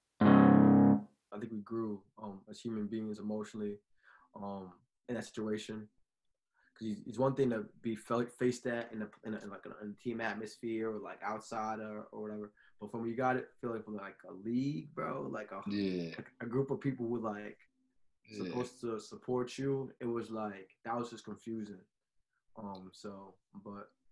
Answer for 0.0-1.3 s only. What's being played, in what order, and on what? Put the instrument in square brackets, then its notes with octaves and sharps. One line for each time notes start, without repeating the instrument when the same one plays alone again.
[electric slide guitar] G#2 C#3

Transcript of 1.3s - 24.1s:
I think we grew um, as human beings emotionally um, in that situation. Because it's one thing to be felt, faced that in a, in, a, in like a, in a team atmosphere or like outside or, or whatever. But from you got it feeling from like a league, bro, like a yeah. like a group of people who like yeah. supposed to support you. It was like that was just confusing. Um. So, but